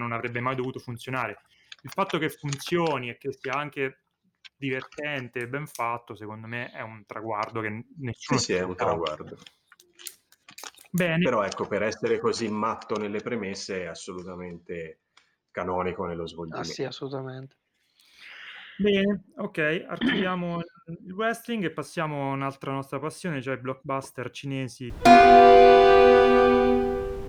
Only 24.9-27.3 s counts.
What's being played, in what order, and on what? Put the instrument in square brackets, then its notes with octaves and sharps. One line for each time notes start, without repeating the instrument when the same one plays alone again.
[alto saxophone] B3 [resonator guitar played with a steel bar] F4 [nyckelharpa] G4 B4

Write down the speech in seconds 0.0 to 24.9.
non avrebbe mai dovuto funzionare. Il fatto che funzioni e che sia anche divertente e ben fatto, secondo me è un traguardo che nessuno... Sì, sì, è un traguardo. Bene. Però ecco, per essere così matto nelle premesse è assolutamente canonico nello svolgimento. Ah sì, assolutamente. Bene, ok, archiviamo il wrestling e passiamo a un'altra nostra passione, cioè i blockbuster cinesi